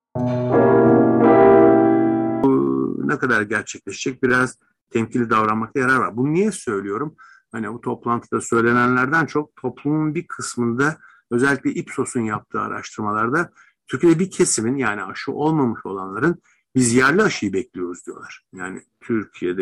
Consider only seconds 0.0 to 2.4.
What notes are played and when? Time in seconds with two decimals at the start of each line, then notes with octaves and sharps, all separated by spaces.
0.15 B2
0.50 A#3 C#4 E4 G4
0.85 B2
1.20 A#3 C#4 E4 G4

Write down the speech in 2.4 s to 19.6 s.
e, ne kadar gerçekleşecek biraz temkili davranmakta yarar var. Bunu niye söylüyorum? Hani bu toplantıda söylenenlerden çok toplumun bir kısmında özellikle Ipsos'un yaptığı araştırmalarda Türkiye'de bir kesimin yani aşı olmamış olanların biz yerli aşıyı bekliyoruz diyorlar. Yani Türkiye'de